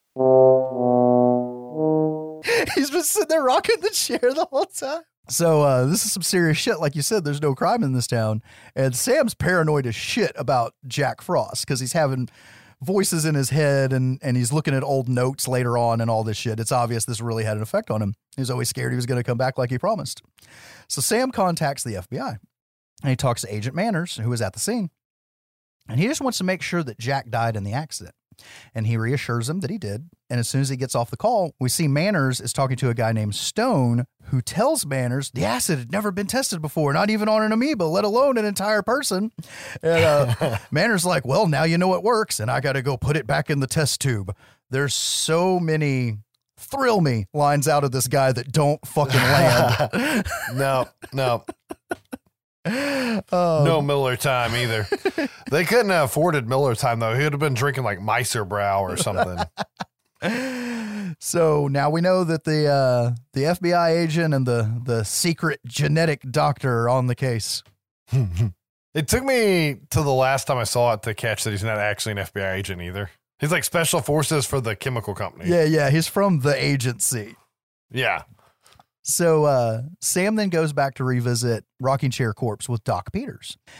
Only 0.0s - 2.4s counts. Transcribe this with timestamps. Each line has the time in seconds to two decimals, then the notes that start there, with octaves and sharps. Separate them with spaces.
0.18 C3
0.69 B2
1.72 D#3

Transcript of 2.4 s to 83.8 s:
he's been sitting there rocking the chair the whole time. So uh, this is some serious shit. Like you said, there's no crime in this town, and Sam's paranoid as shit about Jack Frost because he's having voices in his head and and he's looking at old notes later on and all this shit. It's obvious this really had an effect on him. He was always scared he was going to come back like he promised. So Sam contacts the FBI and he talks to Agent Manners, who was at the scene, and he just wants to make sure that Jack died in the accident. And he reassures him that he did. And as soon as he gets off the call, we see Manners is talking to a guy named Stone who tells Manners the acid had never been tested before, not even on an amoeba, let alone an entire person. And uh, Manners like, well, now you know it works, and I got to go put it back in the test tube. There's so many thrill me lines out of this guy that don't fucking land. No, no, Oh, no Miller time either. they couldn't have afforded Miller time though. He would have been drinking like Meister Brau or something. So now we know that the uh, the FBI agent and the the secret genetic doctor are on the case. it took me to the last time I saw it to catch that he's not actually an FBI agent either. He's like special forces for the chemical company. Yeah, yeah, he's from the agency. Yeah. So uh, Sam then goes back to revisit Rocking Chair Corpse with Doc Peters.